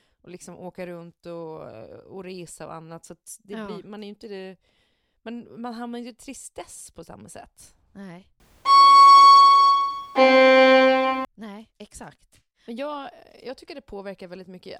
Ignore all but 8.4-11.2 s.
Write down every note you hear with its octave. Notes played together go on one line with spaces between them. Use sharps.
C#6
C4